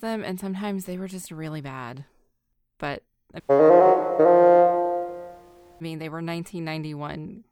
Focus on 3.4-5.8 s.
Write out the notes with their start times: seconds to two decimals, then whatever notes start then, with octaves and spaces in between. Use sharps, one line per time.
3.49 C#3
3.60 D#3
3.70 F3
3.80 F#3
4.19 D#3
4.25 F3